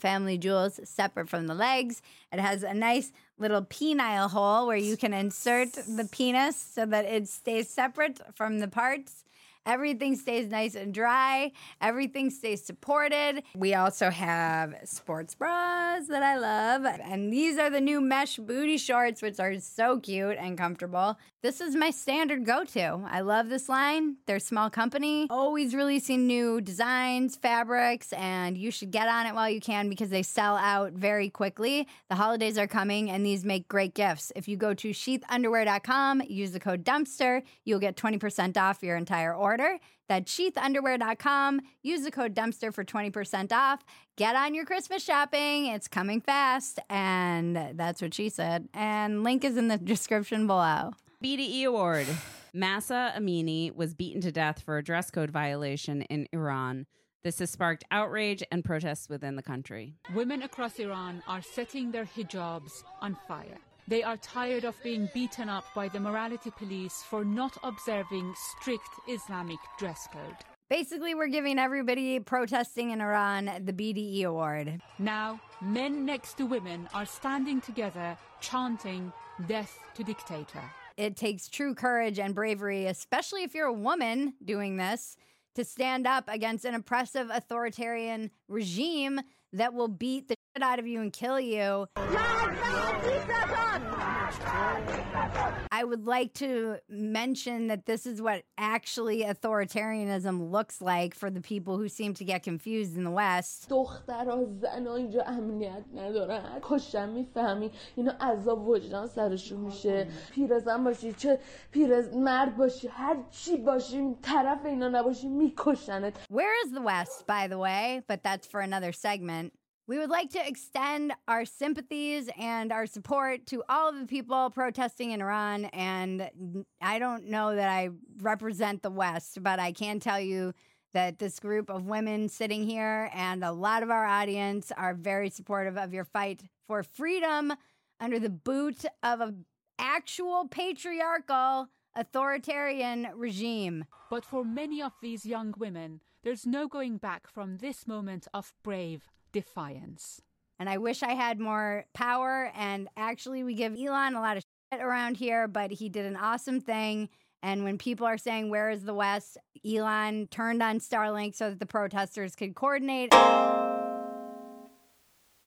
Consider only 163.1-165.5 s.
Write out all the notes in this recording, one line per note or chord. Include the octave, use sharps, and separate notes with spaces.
G#3 A#3 C4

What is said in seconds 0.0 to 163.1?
family jewels separate from the legs. It has a nice little penile hole where you can insert the penis so that it stays separate from the parts. Everything stays nice and dry. Everything stays supported. We also have sports bras that I love. And these are the new mesh booty shorts, which are so cute and comfortable. This is my standard go to. I love this line. They're small company, always releasing new designs, fabrics, and you should get on it while you can because they sell out very quickly. The holidays are coming and these make great gifts. If you go to sheathunderwear.com, use the code dumpster, you'll get 20% off your entire order. That's sheathunderwear.com. Use the code dumpster for 20% off. Get on your Christmas shopping. It's coming fast. And that's what she said. And link is in the description below. BDE Award. Mahsa Amini was beaten to death for a dress code violation in Iran. This has sparked outrage and protests within the country. Women across Iran are setting their hijabs on fire. They are tired of being beaten up by the morality police for not observing strict Islamic dress code. Basically, we're giving everybody protesting in Iran the BDE award. Now, men next to women are standing together chanting, Death to Dictator. It takes true courage and bravery, especially if you're a woman doing this, to stand up against an oppressive authoritarian regime that will beat the shit out of you and kill you. I would like to mention that this is what actually authoritarianism looks like for the people who seem to get confused in the West. دخترها زنا اینجا امنیت ندارن کشتن میفهمی اینا عذاب وجدان سرشون میشه پیرزن باشی چه پیرز مرد باشی هر چی باشی طرف اینا نباشی میکشنت Where is the West, by the way? But that's for another segment. We would like to extend our sympathies and our support to all of the people protesting in Iran. And I don't know that I represent the West, but I can tell you that this group of women sitting here and a lot of our audience are very supportive of your fight for freedom under the boot of an actual patriarchal authoritarian regime. But for many of these young women, there's no going back from this moment of brave defiance. And I wish I had more power. And actually, we give Elon a lot of shit around here, but he did an awesome thing. And when people are saying, Where is the West? Elon turned on Starlink so that the protesters could coordinate